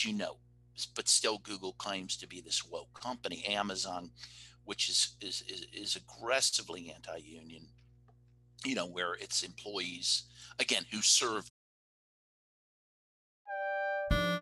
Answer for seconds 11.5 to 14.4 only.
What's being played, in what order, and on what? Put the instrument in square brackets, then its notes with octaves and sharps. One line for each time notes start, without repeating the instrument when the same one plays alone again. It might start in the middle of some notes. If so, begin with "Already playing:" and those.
[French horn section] D5 [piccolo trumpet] G5
[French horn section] G#2 D#4 [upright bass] F3 [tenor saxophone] D4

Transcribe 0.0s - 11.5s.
you know, but still Google claims to be this woke company. Amazon, which is is is, is aggressively anti-union, you know, where its employees again who serve